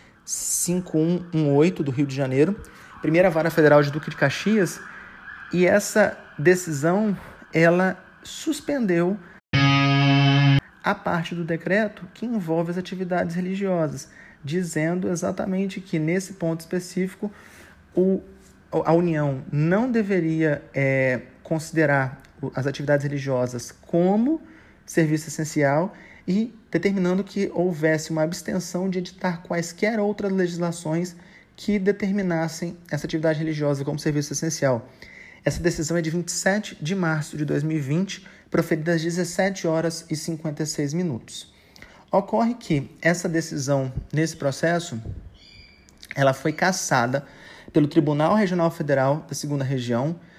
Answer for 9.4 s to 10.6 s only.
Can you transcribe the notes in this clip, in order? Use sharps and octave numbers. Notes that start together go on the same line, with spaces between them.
C#3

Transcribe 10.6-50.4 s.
a parte do decreto que envolve as atividades religiosas dizendo exatamente que nesse ponto específico o, a União não deveria é, considerar as atividades religiosas como serviço essencial e determinando que houvesse uma abstenção de editar quaisquer outras legislações que determinassem essa atividade religiosa como serviço essencial. Essa decisão é de 27 de março de 2020, proferida às 17 horas e 56 minutos. Ocorre que essa decisão nesse processo ela foi cassada pelo Tribunal Regional Federal da Segunda Região,